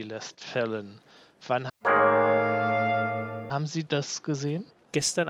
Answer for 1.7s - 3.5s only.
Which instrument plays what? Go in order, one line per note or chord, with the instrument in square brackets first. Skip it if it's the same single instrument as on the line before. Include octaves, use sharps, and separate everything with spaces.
[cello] A2 [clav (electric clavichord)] D#3 G#3 A#3 [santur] C#5 D5 [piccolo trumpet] F5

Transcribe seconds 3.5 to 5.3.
haben Sie das gesehen? Gestern